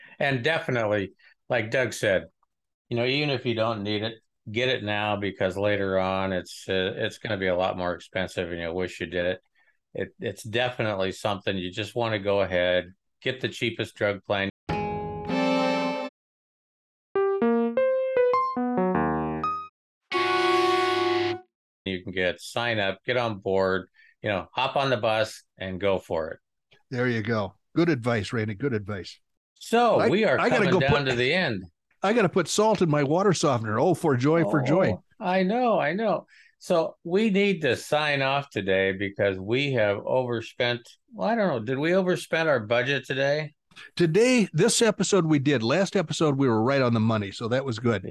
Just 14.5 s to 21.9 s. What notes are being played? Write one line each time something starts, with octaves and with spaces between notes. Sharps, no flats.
G#1 E2 G2 G#3 G#4
F3 G3 C4 A4 D5
G4
A#3
C5
B4
C6
B3
F#3
D#2
D#6
G#2 C#4 F4 F#4 C#6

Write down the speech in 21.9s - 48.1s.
you can get, sign up, get on board, you know, hop on the bus and go for it. There you go. Good advice, Randy. Good advice. So I, we are I coming go down put, to the end. I got to put salt in my water softener. Oh, for joy, oh, for joy. I know, I know. So we need to sign off today because we have overspent. Well, I don't know. Did we overspend our budget today? Today, this episode we did. Last episode we were right on the money, so that was good.